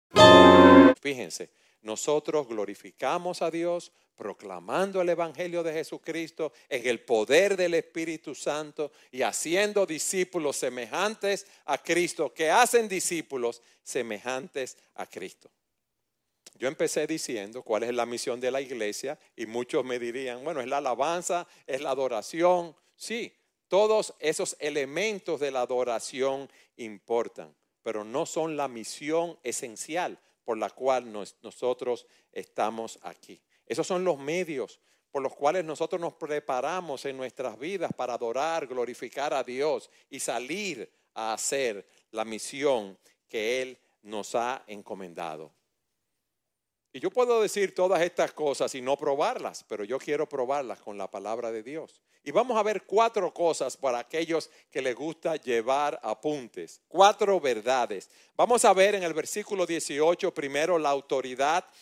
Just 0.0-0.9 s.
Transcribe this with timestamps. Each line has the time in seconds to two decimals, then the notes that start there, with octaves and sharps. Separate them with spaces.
0.16 F#2 C4 C#4 F4 G#4 C5 D#5 A5